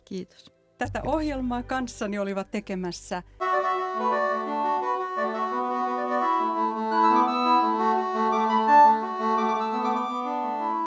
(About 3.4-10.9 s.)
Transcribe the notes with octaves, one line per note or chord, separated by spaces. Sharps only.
F#4 E5
D5
F#4
E5
F#4
A3
B4
F#4 D5
A3
D4
F#4
F#4 B4
F#4
A3 D5
F#4 E5
B3 B4
B4
F#4
B4
B3 B4
D5
F#4
D5
E4 E5
A3
A3
A3
E4 F#6
E6
B3
D6
B3 E6
E4
A3
F#4
F#4
A3
A3 D6
A3 B5
D4 A5
A3
F#4
A3
A3 D6
D6
A3
E6
B3 E6
D6
B3
D6
B3
D4
A3
E4